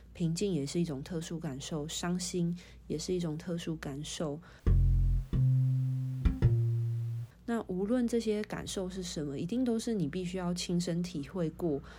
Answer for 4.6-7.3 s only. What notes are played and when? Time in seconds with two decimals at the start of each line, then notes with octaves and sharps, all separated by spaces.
4.67 F1
5.33 C3
6.25 C4
6.42 A#2